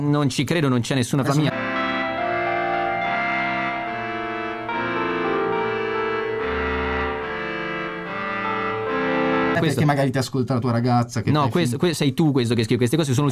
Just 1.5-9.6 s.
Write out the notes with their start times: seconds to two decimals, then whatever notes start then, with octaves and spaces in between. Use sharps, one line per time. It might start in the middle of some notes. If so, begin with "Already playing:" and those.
Already playing: A#2 G3 C4 E4 E5
1.76 E5
2.18 A#2 F3 A#3 D4 F5
2.46 G5
2.74 F5
3.01 C3 G3 A#3 E4 F5
3.85 A#2 A3 E4
4.68 A#2 F3 C4 E4 A#4
4.96 A4
5.24 G4
5.52 A#2 A3 E4 A#4
5.94 A4
6.36 D2 C3 G3 A#3
7.19 D3 F3 A3 E4
8.03 A2 G3 D4
8.45 A4
8.86 E2 C3 G3 C4 E4 C5
9.14 A4
9.33 A4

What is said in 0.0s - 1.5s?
non ci credo, non c'è nessuna Adesso Flaminia.